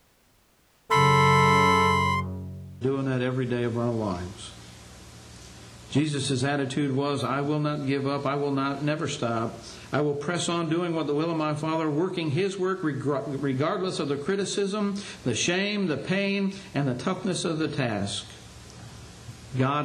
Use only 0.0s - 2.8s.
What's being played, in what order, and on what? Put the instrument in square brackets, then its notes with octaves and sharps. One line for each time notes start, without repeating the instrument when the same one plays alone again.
[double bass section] F#2 C#3 [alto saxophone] A4 [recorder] B5 [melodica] C6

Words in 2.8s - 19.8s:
doing that every day of our lives? Jesus' attitude was, I will not give up, I will not never stop. I will press on doing what the will of my Father, working His work regardless of the criticism, the shame, the pain, and the toughness of the task. God